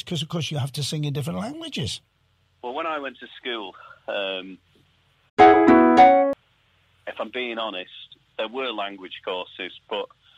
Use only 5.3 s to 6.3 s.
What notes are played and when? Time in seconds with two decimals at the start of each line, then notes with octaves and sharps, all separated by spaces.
5.38 E4 G#4 C#5 F#5
5.53 E4 G#4
5.67 B3 E4 F#4
5.97 C#4 C#5 F#5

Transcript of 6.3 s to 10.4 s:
if I'm being honest, there were language courses, but